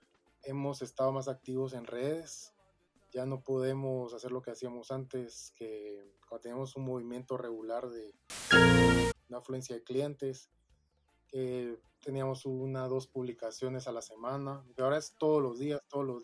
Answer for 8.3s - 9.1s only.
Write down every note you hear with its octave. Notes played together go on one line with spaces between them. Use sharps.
A#1 F2 A#4 F6 G#6